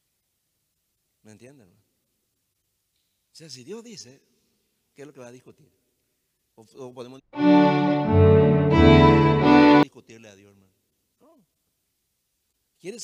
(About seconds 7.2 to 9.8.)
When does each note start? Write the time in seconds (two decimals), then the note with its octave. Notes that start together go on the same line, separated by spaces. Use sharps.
7.37 D3 F#3 D4 F#4
8.05 F#2 D3 A3
8.73 E2 D3 A3 E4
9.41 D3 B3 D4 F#4